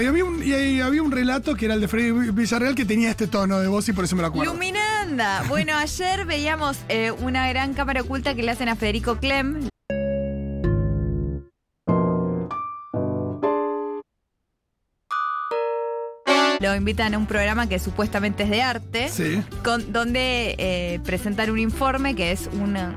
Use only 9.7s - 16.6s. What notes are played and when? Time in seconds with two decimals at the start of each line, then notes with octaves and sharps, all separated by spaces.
9.90 C#2 C#5
10.64 G#1 D#3 F4
11.87 A#1 F2 B2 A#3 C6
12.51 D6
12.94 G1 B2
13.42 D4 G#4 D5 A5 C6
15.11 D6 D#6 F#6
15.51 A#4 D5 A#5
16.27 C#4 D4 F#4 E5